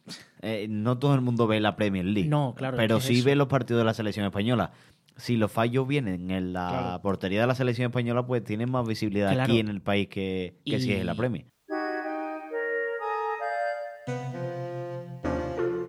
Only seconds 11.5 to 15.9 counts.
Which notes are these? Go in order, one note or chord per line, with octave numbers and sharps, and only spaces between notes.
D#4 F#4 G4 G#6
D#4 G5
A#4 C#5
A4 G#5 A#5 D#6
D5 F5 G6
C3 B3
F3
D#2 F3 C#4 D4
F4 A4